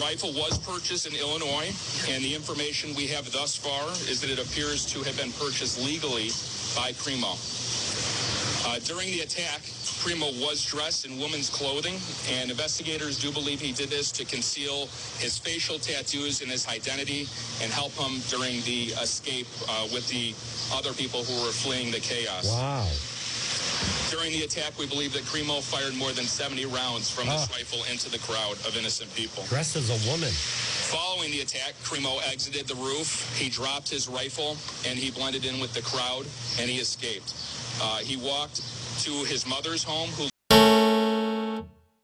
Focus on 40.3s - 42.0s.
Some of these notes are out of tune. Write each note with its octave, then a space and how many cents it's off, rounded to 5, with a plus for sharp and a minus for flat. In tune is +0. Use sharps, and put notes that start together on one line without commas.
A3 +0 C#4 +0 A#4 -25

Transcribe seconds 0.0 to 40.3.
rifle was purchased in Illinois, and the information we have thus far is that it appears to have been purchased legally by Crimo. Uh, during the attack, Crimo was dressed in women's clothing, and investigators do believe he did this to conceal his facial tattoos and his identity and help him during the escape uh, with the other people who were fleeing the chaos. Wow. During the attack, we believe that Crimo fired more than 70 rounds from this Ah. rifle into the crowd of innocent people. Dressed as a woman. Following the attack, Crimo exited the roof. He dropped his rifle and he blended in with the crowd and he escaped. Uh, he walked to his mother's home who